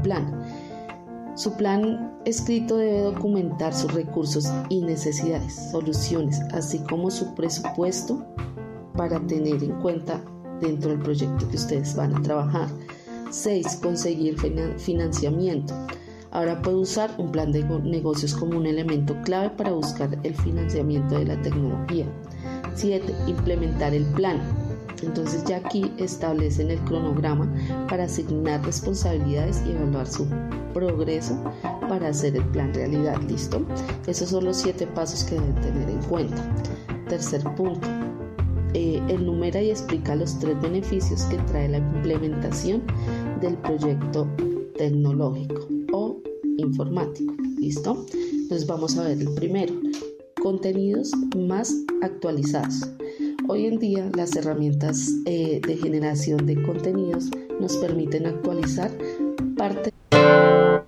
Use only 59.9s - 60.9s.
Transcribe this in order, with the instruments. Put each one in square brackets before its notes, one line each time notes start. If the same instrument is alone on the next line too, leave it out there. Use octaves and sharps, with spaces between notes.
[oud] D3 F3 C4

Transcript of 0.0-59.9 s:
plan. Su plan escrito debe documentar sus recursos y necesidades, soluciones, así como su presupuesto para tener en cuenta dentro del proyecto que ustedes van a trabajar. 6. Conseguir financiamiento. Ahora puede usar un plan de negocios como un elemento clave para buscar el financiamiento de la tecnología. 7. Implementar el plan. Entonces ya aquí establecen el cronograma para asignar responsabilidades y evaluar su progreso para hacer el plan realidad. ¿Listo? Esos son los siete pasos que deben tener en cuenta. Tercer punto. Eh, enumera y explica los tres beneficios que trae la implementación del proyecto tecnológico o informático. ¿Listo? Entonces vamos a ver el primero. Contenidos más actualizados. Hoy en día las herramientas eh, de generación de contenidos nos permiten actualizar parte